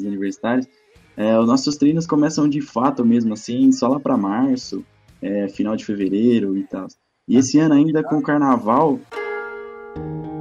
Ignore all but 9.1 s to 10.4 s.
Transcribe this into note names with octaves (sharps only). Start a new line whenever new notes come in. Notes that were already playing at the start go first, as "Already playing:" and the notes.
A#3 D#4 G#4
D#2 D#3
D#3